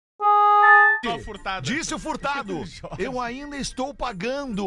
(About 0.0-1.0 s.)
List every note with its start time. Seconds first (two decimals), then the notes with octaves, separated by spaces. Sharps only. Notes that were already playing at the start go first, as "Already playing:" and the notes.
0.21 G#4
0.63 A5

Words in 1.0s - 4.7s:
Pessoal furtado. Disse o furtado. Eu ainda estou pagando.